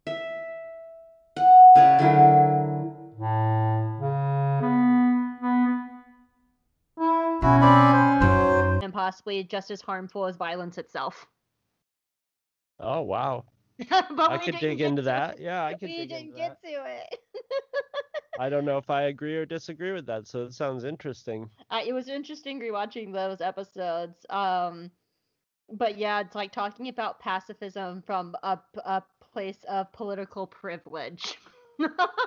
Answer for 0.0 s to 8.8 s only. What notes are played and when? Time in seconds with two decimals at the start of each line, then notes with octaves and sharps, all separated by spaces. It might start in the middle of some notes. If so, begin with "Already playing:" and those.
0.07 E5
1.36 F#5
1.75 C#3 B4 C#5 D5
1.99 D3 F#3 E4 A#4
3.15 A2
3.98 C#3
4.61 B3
5.41 B3
6.99 E4
7.42 B2 C#4 E4 F#4
7.61 C4 D5 B5
7.93 C5
8.21 F#2 F#3 D#4 C5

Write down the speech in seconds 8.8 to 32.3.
and possibly just as harmful as violence itself. Oh, wow. I could dig into that. it. Yeah, I could we dig didn't into get that. to it. I don't know if I agree or disagree with that, so it sounds interesting. uh, it was interesting rewatching those episodes. Um, but yeah, it's like talking about pacifism from a, a place of political privilege.